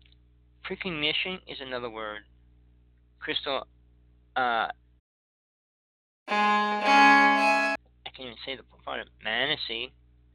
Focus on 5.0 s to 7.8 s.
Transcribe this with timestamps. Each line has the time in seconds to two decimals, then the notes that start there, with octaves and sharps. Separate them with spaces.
6.28 G#3
6.81 G#3 C#4
7.36 E5 G#5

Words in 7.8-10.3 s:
can't even say the part of Manasi,